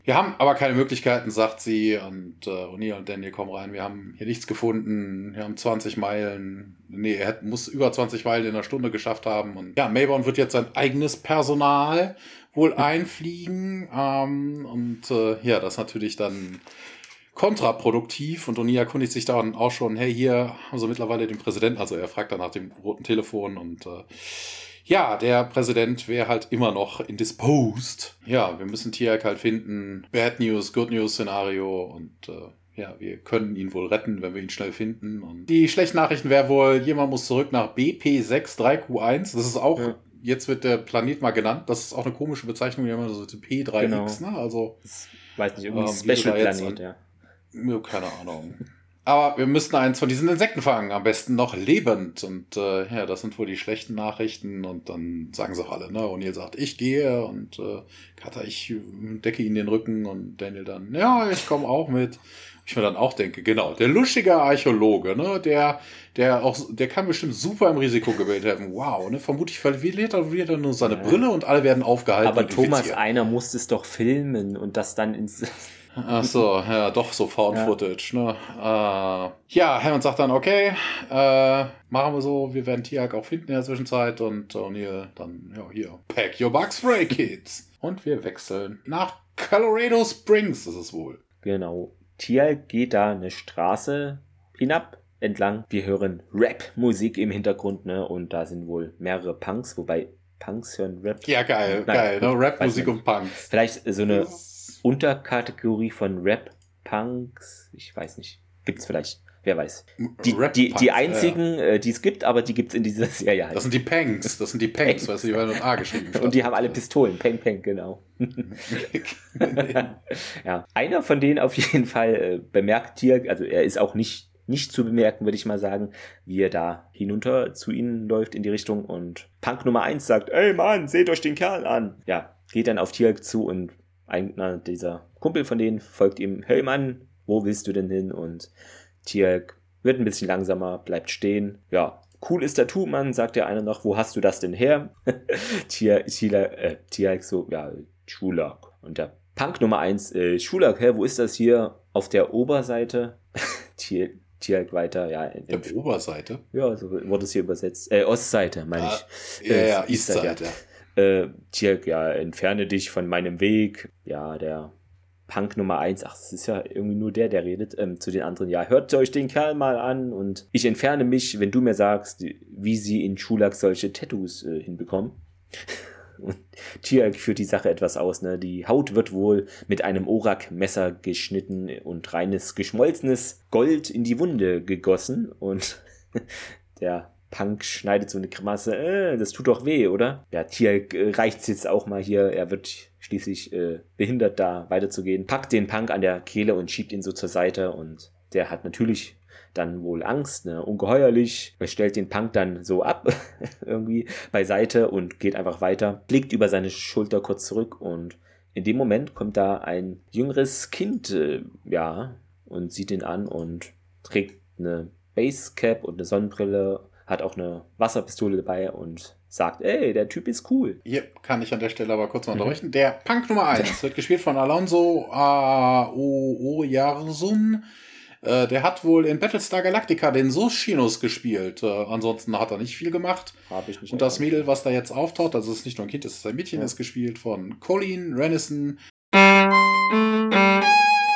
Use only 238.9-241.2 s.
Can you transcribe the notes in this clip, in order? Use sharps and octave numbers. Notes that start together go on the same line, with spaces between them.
G3
C6
A3
G3
G#5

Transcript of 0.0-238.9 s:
wir haben aber keine Möglichkeiten, sagt sie. Und äh, O'Neill und Daniel kommen rein. Wir haben hier nichts gefunden. Wir haben 20 Meilen. Nee, er muss über 20 Meilen in einer Stunde geschafft haben. Und ja, Mayborn wird jetzt sein eigenes Personal wohl einfliegen. Ähm, und äh, ja, das natürlich dann kontraproduktiv und O'Neill erkundigt sich dann auch schon, hey, hier haben sie mittlerweile den Präsidenten, also er fragt dann nach dem roten Telefon und äh, ja, der Präsident wäre halt immer noch indisposed. Ja, wir müssen Tiak halt finden. Bad News, Good News Szenario und äh, ja, wir können ihn wohl retten, wenn wir ihn schnell finden. Und die schlechten Nachrichten wäre wohl, jemand muss zurück nach BP63Q1. Das ist auch ja jetzt wird der Planet mal genannt. Das ist auch eine komische Bezeichnung, die haben so P3X, genau. ne? Also. Das weiß nicht, irgendwie ähm, Special Planet, ja. ja. Keine Ahnung. Aber wir müssten eins von diesen Insekten fangen, am besten noch lebend. Und äh, ja, das sind wohl die schlechten Nachrichten. Und dann sagen sie auch alle, ne? O'Neill sagt, ich gehe und äh, Kata, ich decke ihnen den Rücken und Daniel dann, ja, ich komme auch mit ich mir dann auch denke, genau, der luschige Archäologe, ne, der, der auch, der kann bestimmt super im Risikogebiet helfen. Wow, ne, vermutlich verliert er wieder nur seine ja. Brille und alle werden aufgehalten. Aber Thomas, einer muss es doch filmen und das dann ins, Ach so, ja, doch so Found ja. Footage, ne? Äh, ja, Hammond sagt dann, okay, äh, machen wir so, wir werden Tiag auch finden in der Zwischenzeit und O'Neill dann, ja, hier, pack your bugs spray, kids. und wir wechseln nach Colorado Springs, ist es wohl. Genau. Tier geht da eine Straße hinab entlang. Wir hören Rap-Musik im Hintergrund, ne? Und da sind wohl mehrere Punks, wobei Punks hören Rap. Ja, geil, Nein, geil, ne? Rap-Musik und Punks. Vielleicht so eine Unterkategorie von Rap-Punks. Ich weiß nicht. Gibt's vielleicht. Wer weiß. Die, die, die einzigen, ja. Äh, die es gibt, aber die gibt es in dieser Serie halt. Das sind die Pangs, das sind die Pangs, weißt du, die werden mit A geschrieben. Und die haben alle Pistolen, Peng, Peng, genau. ja, einer von denen auf jeden Fall äh, bemerkt hier, also er ist auch nicht nicht zu bemerken, würde ich mal sagen, wie er da hinunter zu ihnen läuft in die Richtung und Punk Nummer eins sagt, ey Mann, seht euch den Kerl an. Ja, geht dann auf Tierk zu und einer dieser Kumpel von denen folgt ihm, hey Mann, wo willst du denn hin? Und Tierk wird ein bisschen langsamer, bleibt stehen. Ja, cool ist der Tuchmann, sagt der eine noch, wo hast du das denn her? Tierk, äh, Tierk so, ja, Schulak. Und der Punk Nummer eins, äh, Schulak, hä, wo ist das hier? Auf der Oberseite? Tierk, Tierk weiter, ja. In, der Oberseite? Ja, so wurde es hier übersetzt. Äh, Ostseite, meine ah, ich. Ja, äh, ja, Eastseite. Ja. Äh, Tierk, ja, entferne dich von meinem Weg. Ja, der Punk Nummer eins, ach, das ist ja irgendwie nur der, der redet, ähm, zu den anderen, ja, hört euch den Kerl mal an und ich entferne mich, wenn du mir sagst, wie sie in Schulak solche Tattoos äh, hinbekommen. Und Tiag führt die Sache etwas aus, ne? Die Haut wird wohl mit einem Orak-Messer geschnitten und reines geschmolzenes Gold in die Wunde gegossen und der Punk schneidet so eine Grimasse, äh, das tut doch weh, oder? Ja, Tiag äh, reicht's jetzt auch mal hier, er wird schließlich äh, behindert, da weiterzugehen, packt den Punk an der Kehle und schiebt ihn so zur Seite und der hat natürlich dann wohl Angst, ne, ungeheuerlich. Er stellt den Punk dann so ab, irgendwie beiseite und geht einfach weiter, blickt über seine Schulter kurz zurück und in dem Moment kommt da ein jüngeres Kind, äh, ja, und sieht ihn an und trägt eine Basecap und eine Sonnenbrille, hat auch eine Wasserpistole dabei und sagt, ey, der Typ ist cool. Hier kann ich an der Stelle aber kurz mal unterbrechen. Mhm. Der Punk Nummer 1 wird gespielt von Alonso Aoyarzun. Äh, der hat wohl in Battlestar Galactica den Sochinos gespielt. Äh, ansonsten hat er nicht viel gemacht. Hab ich nicht. Und das Mädel, was da jetzt auftaucht, also es ist nicht nur ein Kind, es ist ein Mädchen, ja. ist gespielt von Colleen Renison.